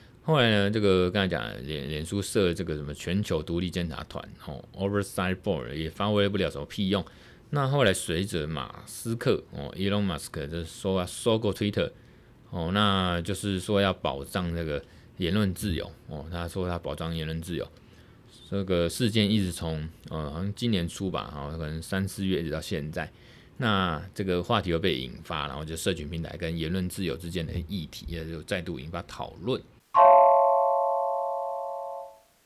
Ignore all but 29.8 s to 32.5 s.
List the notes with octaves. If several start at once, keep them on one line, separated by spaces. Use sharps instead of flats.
C#5 E5 F5 A5 C6 C#6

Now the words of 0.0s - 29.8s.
后来呢，这个刚才讲脸脸书设这个什么全球独立监察团哦，Oversight Board 也发挥不了什么屁用。那后来随着马斯克哦，Elon Musk 就说要收购 Twitter 哦，那就是说要保障这个言论自由哦。他说他保障言论自由，这个事件一直从呃好像今年初吧，哈，可能三四月一直到现在，那这个话题又被引发，然后就社群平台跟言论自由之间的议题也就再度引发讨论。